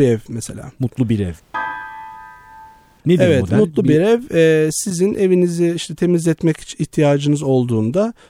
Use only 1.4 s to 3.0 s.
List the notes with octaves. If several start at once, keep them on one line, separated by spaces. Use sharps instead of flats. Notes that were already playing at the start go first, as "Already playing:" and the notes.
A5 B5 D6 D#6 G6 G#6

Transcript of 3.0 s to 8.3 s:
Nedir evet, model? mutlu bir, bir ev. E, sizin evinizi işte temizletmek ihtiyacınız olduğunda